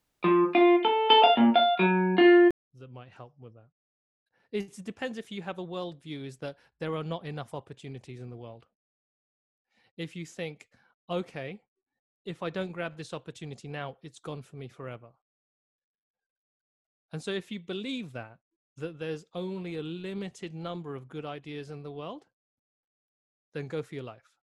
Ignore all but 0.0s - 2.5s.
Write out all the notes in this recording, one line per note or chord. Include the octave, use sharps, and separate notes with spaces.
F3
F4
A4
A4
F5
A#2
F5
F#3
F4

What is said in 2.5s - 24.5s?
that might help with that. It depends if you have a worldview is that there are not enough opportunities in the world. If you think, okay, if I don't grab this opportunity now, it's gone for me forever. And so if you believe that, that there's only a limited number of good ideas in the world, then go for your life.